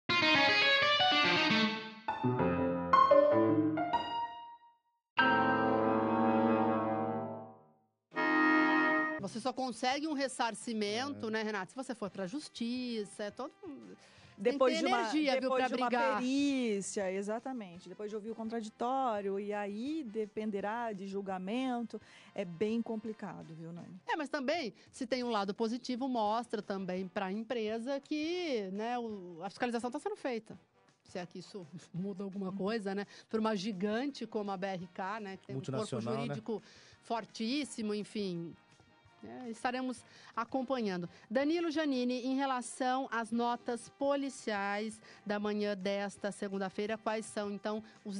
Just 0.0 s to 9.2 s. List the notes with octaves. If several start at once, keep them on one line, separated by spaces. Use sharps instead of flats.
F4
D#4
C#4
G#4
C#5
D5
F#5
D4
F3
D#4
A3
A5
B2
F2
F2
C6
D4
A2
D#3
F5
A#5
D#2 A2 C4 A#5 E6 G6
A#3
F2 D#4 D#5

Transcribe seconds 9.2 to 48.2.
Você só consegue um É. ressarcimento, né, Renata? Se você for pra justiça, é todo. Depois Tem que de uma, energia, viu, depois pra de uma brigar. perícia, exatamente. Depois de ouvir o contraditório, e aí dependerá de julgamento. É bem complicado, viu, Nani? É, mas também, se tem um lado positivo, mostra também para a empresa que né, o- a fiscalização está sendo feita. Se é que isso muda alguma coisa, né? Por uma gigante como a BRK, né? Que tem um corpo né? jurídico fortíssimo, enfim. É, estaremos acompanhando. Danilo Janine, em relação às notas policiais da manhã desta segunda-feira, quais são, então, os